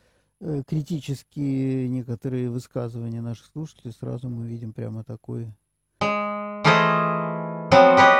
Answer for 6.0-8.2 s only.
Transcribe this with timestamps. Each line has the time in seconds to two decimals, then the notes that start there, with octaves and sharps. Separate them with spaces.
6.01 G#3
6.64 E3 A3 F4 G#4 C5 D#5
7.71 F3 F#3 B3 C4 F#4
7.97 G4 B4 C#5 D#5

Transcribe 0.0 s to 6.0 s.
э, критические некоторые высказывания наших слушателей сразу мы видим прямо такой